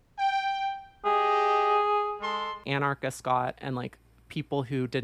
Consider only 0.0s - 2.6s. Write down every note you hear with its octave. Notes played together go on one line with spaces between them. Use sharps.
G5
G4 G#4 D#5
G#3 A4 C6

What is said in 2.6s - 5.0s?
anarchists got and like people who did